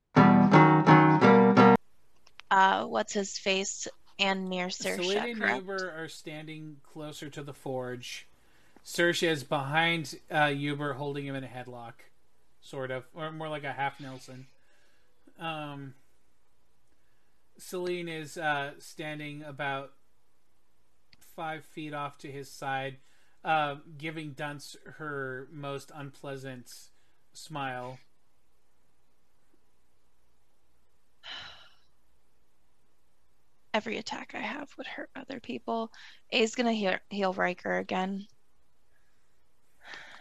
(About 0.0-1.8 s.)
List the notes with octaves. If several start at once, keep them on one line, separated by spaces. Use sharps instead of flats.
E2 B2 G3
F#2 D#3 F#3
F#2 D#3 F#3
B2 G3 A#3
B2 G3 A#3